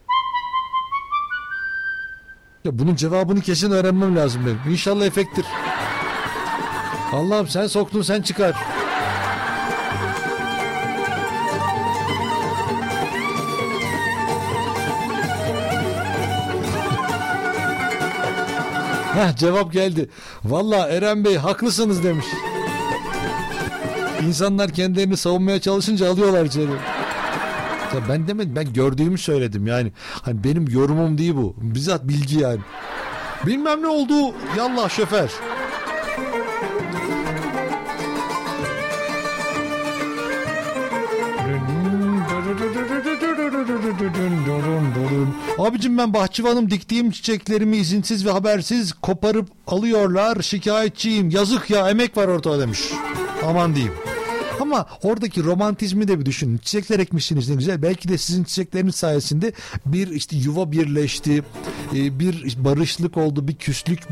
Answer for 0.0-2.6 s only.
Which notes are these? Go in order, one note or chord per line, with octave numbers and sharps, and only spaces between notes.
B5
C6
B5
C6
C6
C#6
D6
F#6
G6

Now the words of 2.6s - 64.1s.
ya bunun cevabını kesin öğrenmem lazım benim. İnşallah efekttir. Allah'ım sen soktun sen çıkar. Heh, cevap geldi. Valla Eren Bey haklısınız demiş. İnsanlar kendilerini savunmaya çalışınca alıyorlar içeri. Ya ben demedim ben gördüğümü söyledim yani. Hani benim yorumum değil bu. Bizzat bilgi yani. Bilmem ne oldu. Yallah şoför. Abicim ben bahçıvanım diktiğim çiçeklerimi izinsiz ve habersiz koparıp alıyorlar. Şikayetçiyim. Yazık ya emek var ortada demiş. Aman diyeyim. Ama oradaki romantizmi de bir düşünün. Çiçekler ekmişsiniz ne güzel. Belki de sizin çiçekleriniz sayesinde bir işte yuva birleşti. e, Bir barışlık oldu. Bir küslük